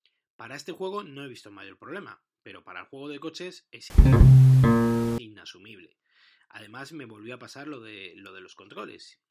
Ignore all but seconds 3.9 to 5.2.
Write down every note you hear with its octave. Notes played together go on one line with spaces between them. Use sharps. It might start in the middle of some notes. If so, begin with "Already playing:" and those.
C#3
C3
A#2
C3
A#2